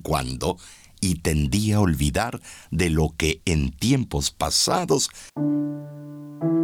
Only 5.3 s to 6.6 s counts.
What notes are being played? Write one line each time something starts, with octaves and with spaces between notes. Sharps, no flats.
D3 D4
E3 E4